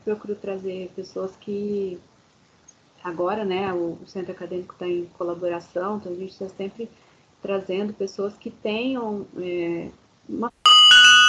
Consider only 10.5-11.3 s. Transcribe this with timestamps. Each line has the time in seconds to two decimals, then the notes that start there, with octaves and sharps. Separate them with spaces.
10.66 D#6 F#7
10.79 F#7
10.91 F#6 F7
11.04 E7